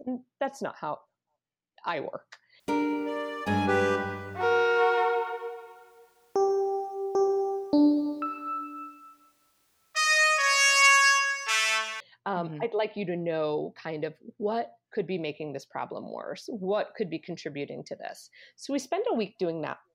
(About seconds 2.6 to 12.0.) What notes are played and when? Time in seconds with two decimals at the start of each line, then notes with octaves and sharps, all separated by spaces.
2.68 D4 G4 A#4
3.06 D5
3.46 G2 F#3 G#3 G#5
3.67 G4 B4
4.37 F#4 A#4
6.36 G4
7.15 G4
7.73 D4
8.22 E6
9.95 D#5
10.39 C#5
11.48 A3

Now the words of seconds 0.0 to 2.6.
And that's not how I work.